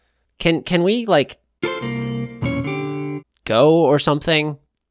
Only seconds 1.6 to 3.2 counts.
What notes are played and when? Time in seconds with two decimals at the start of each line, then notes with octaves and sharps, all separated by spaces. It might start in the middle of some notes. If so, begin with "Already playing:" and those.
1.63 F4 A4 A#4 C5
1.81 C2 A#3
2.42 B1 E2 A#2 E3 C#4 C#5
2.64 D3 G4